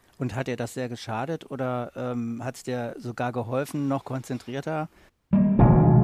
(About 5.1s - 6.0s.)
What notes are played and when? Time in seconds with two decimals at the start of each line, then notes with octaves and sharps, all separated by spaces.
5.33 G3 A#3
5.59 G#1 D2 B2 F3 G#3